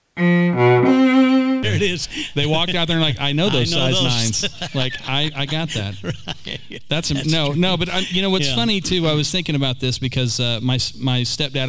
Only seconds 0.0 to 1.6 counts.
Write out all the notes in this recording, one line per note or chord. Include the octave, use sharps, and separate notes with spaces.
F3
B2
C4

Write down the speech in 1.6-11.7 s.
there it is. They walked out there and like, I know I those know size those. nines. Like I, I got that. That's, That's no true. no, but I, you know what's Yeah. funny too? I was thinking about this because uh, my my stepdad.